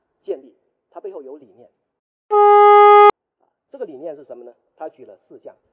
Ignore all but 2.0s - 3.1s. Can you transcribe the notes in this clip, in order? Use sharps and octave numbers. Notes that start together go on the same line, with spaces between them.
G#4